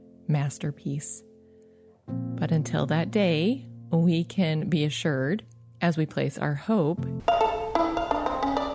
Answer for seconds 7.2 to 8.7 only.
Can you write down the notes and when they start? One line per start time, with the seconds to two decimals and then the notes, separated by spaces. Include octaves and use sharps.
7.28 F5
7.41 A4
7.75 E4
7.97 F5
8.11 D4
8.26 C4
8.43 C#4
8.57 D5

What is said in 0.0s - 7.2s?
masterpiece. But until that day, we can be assured as we place our hope